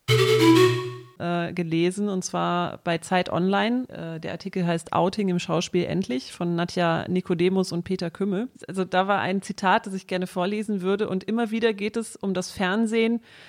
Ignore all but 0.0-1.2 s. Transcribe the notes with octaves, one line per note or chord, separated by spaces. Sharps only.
B2 A4
G4
A4
E4
F#4